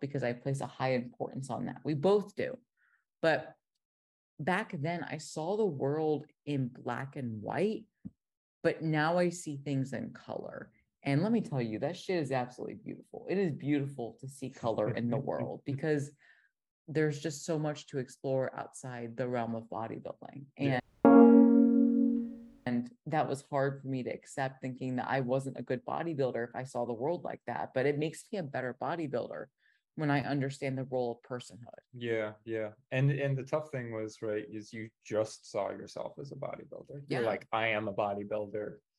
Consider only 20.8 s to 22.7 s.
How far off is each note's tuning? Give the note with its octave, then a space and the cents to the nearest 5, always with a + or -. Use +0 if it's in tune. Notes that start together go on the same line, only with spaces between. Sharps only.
A#3 +5 C#4 +0